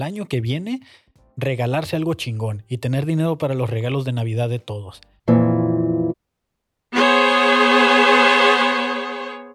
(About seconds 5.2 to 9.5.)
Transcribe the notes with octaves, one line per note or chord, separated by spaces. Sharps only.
F2 A#2 E3
B3 G#4 C5 C#5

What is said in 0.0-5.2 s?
año que viene, regalarse algo chingón y tener dinero para los regalos de Navidad de todos.